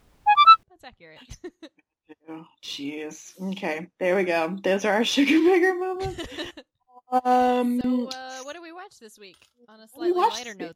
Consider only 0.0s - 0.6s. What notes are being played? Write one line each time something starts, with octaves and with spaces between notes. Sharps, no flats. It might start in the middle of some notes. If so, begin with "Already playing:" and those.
G#5
D6
E6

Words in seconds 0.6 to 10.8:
That's accurate. Jeez. Okay, there we go. Those are our sugar baker moments. Um, so, uh, what did we watch this week? On a slightly lighter note